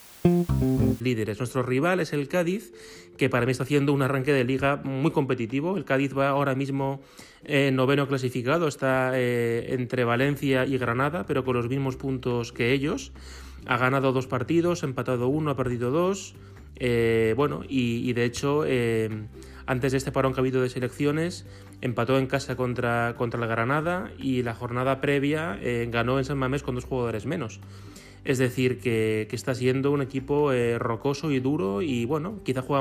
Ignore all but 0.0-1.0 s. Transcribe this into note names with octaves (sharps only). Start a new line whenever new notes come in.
F3
C2
C3
C2 A2 C3